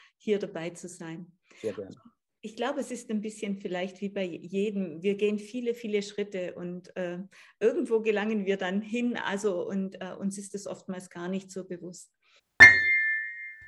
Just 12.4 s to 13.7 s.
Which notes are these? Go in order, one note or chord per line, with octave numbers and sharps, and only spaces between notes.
A6 A#6 C7